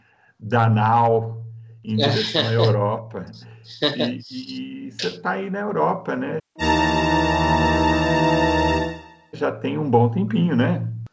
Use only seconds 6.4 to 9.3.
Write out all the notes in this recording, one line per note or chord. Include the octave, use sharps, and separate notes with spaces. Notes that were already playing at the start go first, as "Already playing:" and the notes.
D#2 E3 D#4 A5 A#5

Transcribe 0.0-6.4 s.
da nau em direção à Europa. E, e, você está aí na Europa, né?